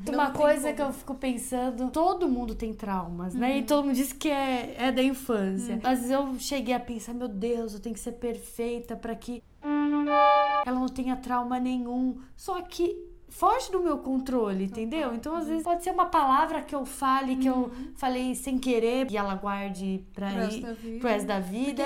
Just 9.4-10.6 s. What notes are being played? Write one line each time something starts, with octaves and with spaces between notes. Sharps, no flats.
D4
D5 G#5